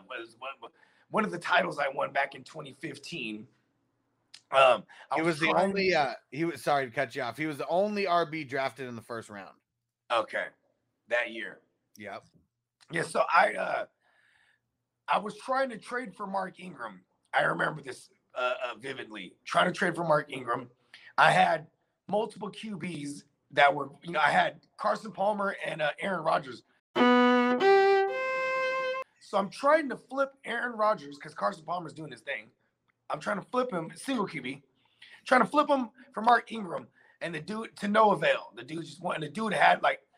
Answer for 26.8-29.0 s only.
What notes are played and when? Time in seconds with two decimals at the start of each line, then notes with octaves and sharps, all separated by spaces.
26.96 B3
27.61 G4
28.10 C5